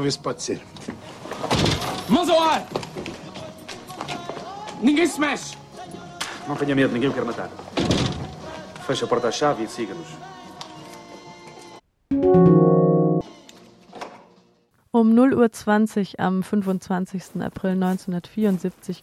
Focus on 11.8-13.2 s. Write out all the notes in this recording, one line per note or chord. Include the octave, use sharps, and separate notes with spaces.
C#4
F#4
F3
D#3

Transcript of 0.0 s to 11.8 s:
ver se pode ser. Mãos ao ar! Ninguém se mexe! Não tenha medo, ninguém o quer matar. Feche a porta-chave e siga-nos.